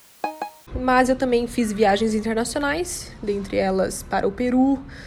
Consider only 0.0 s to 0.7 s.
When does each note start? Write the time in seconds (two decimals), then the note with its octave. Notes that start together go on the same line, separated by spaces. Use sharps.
0.24 D#4 G#5
0.42 G#5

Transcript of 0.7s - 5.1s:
mas eu também fiz viagens internacionais, dentre elas para o Peru,